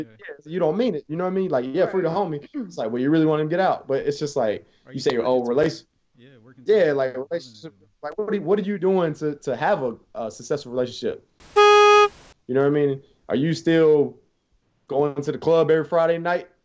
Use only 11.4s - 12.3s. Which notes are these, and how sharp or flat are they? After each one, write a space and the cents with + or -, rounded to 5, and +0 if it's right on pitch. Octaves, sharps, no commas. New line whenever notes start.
G#4 +0